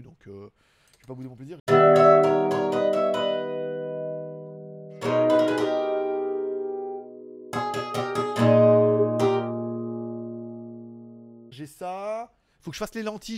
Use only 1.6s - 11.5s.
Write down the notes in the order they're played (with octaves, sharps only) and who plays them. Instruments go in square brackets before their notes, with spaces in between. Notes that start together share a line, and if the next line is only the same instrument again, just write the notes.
[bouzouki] D#3 G3 B3 E5
C#5 E5
A#4 C#5
A#4 C#5
B4 D#5
C#5 E5
B4 D#5
B2 G#3 D#4 A#4 C#5
B4
A#4
G#4 B4
G4 A#4
G#4
G#4
G4 A#4
G#4
A#2 G#3 B3 D#4 G#4
G4 A#4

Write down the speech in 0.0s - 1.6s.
Donc euh, je vais pas vous dire mon plaisir.